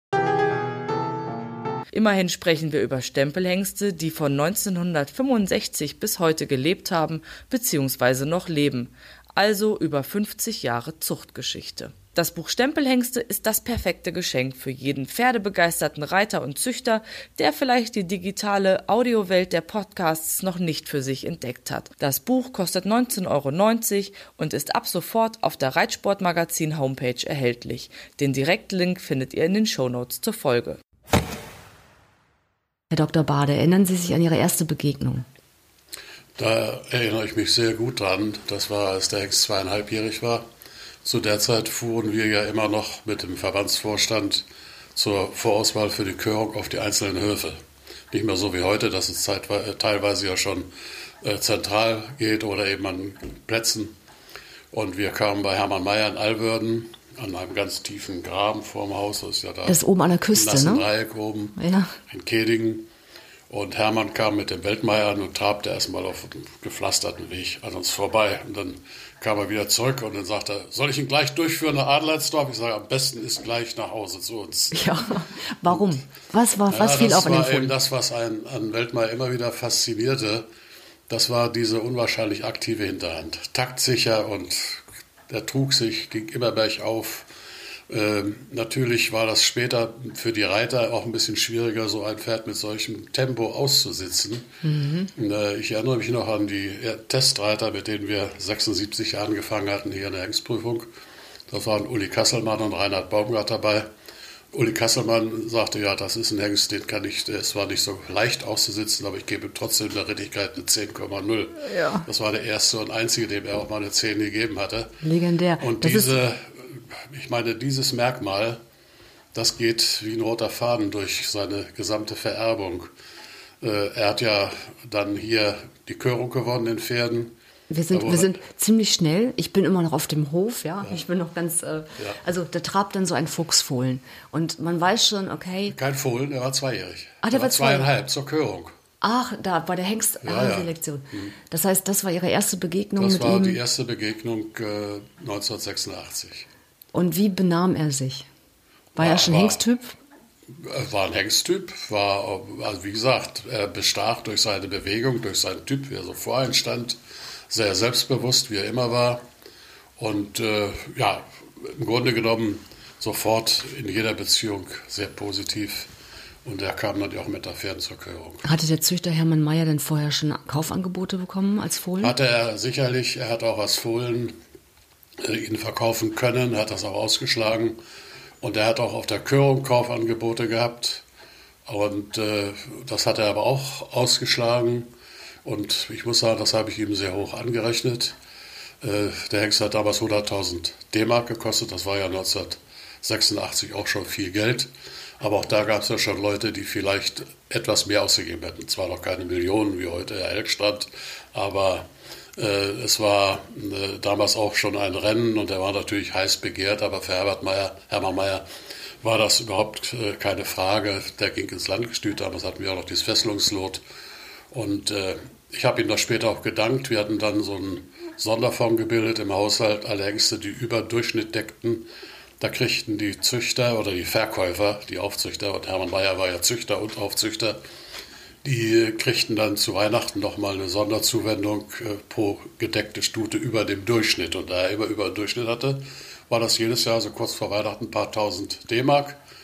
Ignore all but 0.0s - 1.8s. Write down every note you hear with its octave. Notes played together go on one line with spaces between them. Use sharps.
C3 E3 G4
G#4
G#4
B2
C3 E3 A4
A#2
C3 A4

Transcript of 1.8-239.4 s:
Immerhin sprechen wir über Stempelhengste, die von 1965 bis heute gelebt haben bzw. noch leben. Also über 50 Jahre Zuchtgeschichte. Das Buch Stempelhengste ist das perfekte Geschenk für jeden pferdebegeisterten Reiter und Züchter, der vielleicht die digitale Audiowelt der Podcasts noch nicht für sich entdeckt hat. Das Buch kostet 19,90 Euro und ist ab sofort auf der Reitsportmagazin Homepage erhältlich. Den Direktlink findet ihr in den Shownotes zur Folge. Herr Dr. Bade, erinnern Sie sich an Ihre erste Begegnung? Da erinnere ich mich sehr gut dran. Das war, als der Hengst zweieinhalbjährig war. Zu der Zeit fuhren wir ja immer noch mit dem Verbandsvorstand zur Vorauswahl für die Körung auf die einzelnen Höfe. Nicht mehr so wie heute, dass es teilweise ja schon äh, zentral geht oder eben an Plätzen. Und wir kamen bei Hermann Mayer in Alwörden an einem ganz tiefen Graben vorm Haus. Das ist ja da Das ist oben an der Küste, ne? Dreieck oben Ja. in Kedingen. Und Hermann kam mit dem Weltmeier an und trabte erstmal auf dem gepflasterten Weg an uns vorbei. Und dann kam er wieder zurück und dann sagte er, soll ich ihn gleich durchführen nach Adelheidsdorf? Ich sage, am besten ist gleich nach Hause zu uns. Ja. Warum? Was war, was Ja, fiel das auf an den war eben das, was einen an Weltmeier immer wieder faszinierte. Das war diese unwahrscheinlich aktive Hinterhand. Taktsicher und er trug sich, ging immer bergauf. Ähm, natürlich war das später für die Reiter auch ein bisschen schwieriger, so ein Pferd mit solchem Tempo auszusitzen. Mhm. Äh, ich erinnere mich noch an die Testreiter, mit denen wir 76 angefangen hatten hier in der Hengstprüfung. Da waren Uli Kasselmann und Reinhard Baumgart dabei. Uli Kasselmann sagte, ja, das ist ein Hengst, den kann ich, der ist zwar nicht so leicht auszusitzen, aber ich gebe trotzdem der Rittigkeit eine 10,0. Ja. Das war der erste und einzige, dem er auch mal eine 10 gegeben hatte. Legendär. Und das diese, ich meine, dieses Merkmal, das geht wie ein roter Faden durch seine gesamte Vererbung. Äh, er hat ja dann hier die Körung gewonnen in Pferden. Wir sind, wir sind ziemlich schnell. Ich bin immer noch auf dem Hof, ja. ja. Ich bin noch ganz, äh, ja. also da trabt dann so ein Fuchsfohlen. Und man weiß schon, okay. Kein Fohlen, der war zweijährig. Ah, der, der war zweieinhalb zur Körung. Ach, da bei der Hengstselektion. Ja, ja. Das heißt, das war Ihre erste Begegnung das mit ihm? Das war die erste Begegnung äh, 1986. Und wie benahm er sich? War er schon war, Hengsttyp? War ein Hengsttyp, war, also wie gesagt, er bestach durch seine Bewegung, durch seinen Typ, wie er so vor ihm stand sehr selbstbewusst, wie er immer war. Und äh, ja, im Grunde genommen sofort in jeder Beziehung sehr positiv. Und er kam dann auch mit der Pferden zur Körung. Hatte der Züchter Hermann Mayer denn vorher schon Kaufangebote bekommen als Fohlen? Hatte er sicherlich. Er hat auch als Fohlen ihn verkaufen können, hat das auch ausgeschlagen. Und er hat auch auf der Körung Kaufangebote gehabt. Und äh, das hat er aber auch ausgeschlagen. Und ich muss sagen, das habe ich ihm sehr hoch angerechnet. Äh, der Hengst hat damals 100.000 D-Mark gekostet. Das war ja 1986 auch schon viel Geld. Aber auch da gab es ja schon Leute, die vielleicht etwas mehr ausgegeben hätten. Zwar noch keine Millionen wie heute Herr Elkstrand, aber es war äh, damals auch schon ein Rennen und er war natürlich heiß begehrt. Aber für Herbert Meyer, Hermann Mayer war das überhaupt äh, keine Frage. Der ging ins Landgestüt. Damals hatten wir auch noch dieses Fesselungslot. Und äh, ich habe ihm das später auch gedankt. Wir hatten dann so einen Sonderfonds gebildet im Haushalt, alle Ängste, die über Durchschnitt deckten. Da kriegten die Züchter oder die Verkäufer, die Aufzüchter, und Hermann Bayer war ja Züchter und Aufzüchter, die kriegten dann zu Weihnachten nochmal eine Sonderzuwendung äh, pro gedeckte Stute über dem Durchschnitt. Und da er immer über den Durchschnitt hatte, war das jedes Jahr so kurz vor Weihnachten ein paar tausend D-Mark.